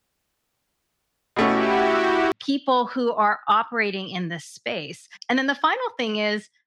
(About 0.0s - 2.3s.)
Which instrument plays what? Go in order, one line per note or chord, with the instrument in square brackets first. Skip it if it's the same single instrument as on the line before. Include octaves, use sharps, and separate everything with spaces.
[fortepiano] B2 A3 C#4 [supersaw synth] E4 F#4 G4